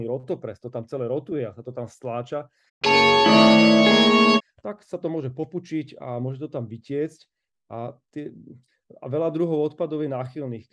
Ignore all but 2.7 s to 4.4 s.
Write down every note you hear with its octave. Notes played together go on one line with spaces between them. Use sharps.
F#1 C#2 A#3 G#4 C#5 A5
D#3 A3 C4 D#4 E4 D5
A#3 G#4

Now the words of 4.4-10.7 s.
tak sa to môže popučiť a môže to tam vytiecť. A, tie, a veľa druhov odpadov je náchylných.